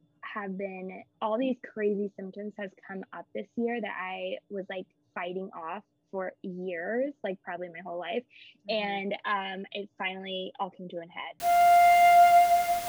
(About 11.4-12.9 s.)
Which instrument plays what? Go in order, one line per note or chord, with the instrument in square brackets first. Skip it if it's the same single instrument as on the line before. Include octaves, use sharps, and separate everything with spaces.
[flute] F5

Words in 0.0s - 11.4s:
have been all these crazy symptoms has come up this year that I was like fighting off for years, like probably my whole life. Mm-hmm. And um, it finally all came to an head.